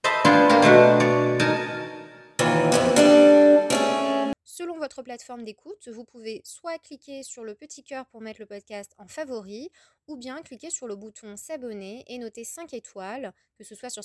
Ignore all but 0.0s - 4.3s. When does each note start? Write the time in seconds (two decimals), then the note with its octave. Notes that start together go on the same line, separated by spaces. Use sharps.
0.04 C5 D#5 E5 A5 B5
0.25 B3 D4 F4 G#4 D5 G5
0.49 A#3 G4 A#4
0.62 B2 A3 D4 F#4
1.00 C#5 D5 G#5
1.39 D#4 A#4 G#5 A5
2.39 D#2 A#2 D#3 E3
2.72 F2 C3 B3
2.96 G3 D4 A4
3.70 A3 C#4 G#4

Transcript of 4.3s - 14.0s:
Selon votre plateforme d'écoute, vous pouvez soit cliquer sur le petit cœur pour mettre le podcast en favori, ou bien cliquer sur le bouton s'abonner et noter 5 étoiles, que ce soit sur